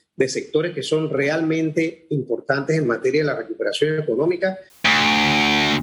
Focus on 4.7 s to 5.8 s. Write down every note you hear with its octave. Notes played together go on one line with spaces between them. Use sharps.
D2